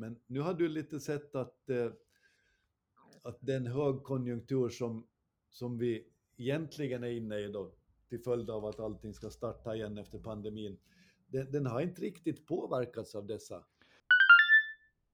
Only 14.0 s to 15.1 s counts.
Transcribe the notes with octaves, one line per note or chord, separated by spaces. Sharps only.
F#6
G6
F6
A6